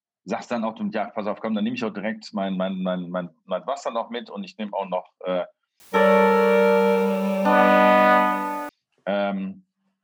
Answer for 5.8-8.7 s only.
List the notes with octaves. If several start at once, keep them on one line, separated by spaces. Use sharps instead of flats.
G3 A4 A#4 C#5 D5
B3 D4 D#5